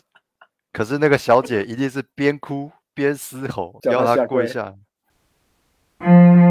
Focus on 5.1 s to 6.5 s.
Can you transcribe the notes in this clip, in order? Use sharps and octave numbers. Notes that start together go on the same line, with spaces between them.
F3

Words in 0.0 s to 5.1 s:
可是那个小姐一定是边哭边嘶吼，叫他跪跪下，